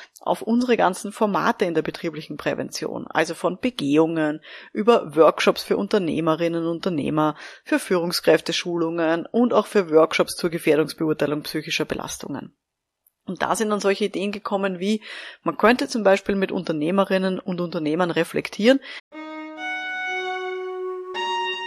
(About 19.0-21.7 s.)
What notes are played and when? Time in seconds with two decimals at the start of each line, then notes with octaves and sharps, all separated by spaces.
19.13 D#4
19.59 F#5
20.06 F#4
21.15 A#5